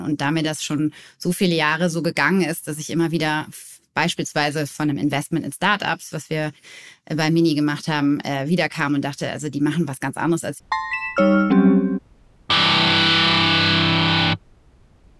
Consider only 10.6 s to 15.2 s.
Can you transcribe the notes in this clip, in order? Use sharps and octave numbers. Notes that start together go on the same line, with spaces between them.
A5 C6 A#6
B6 E7
G3 D#4 C#5 E6 F6
F#3 G3 C4 C#4 G4
G2 E3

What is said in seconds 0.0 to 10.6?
Und da mir das schon so viele Jahre so gegangen ist, dass ich immer wieder beispielsweise von einem Investment in Startups, was wir bei Mini gemacht haben, äh, wiederkam und dachte, also die machen was ganz anderes als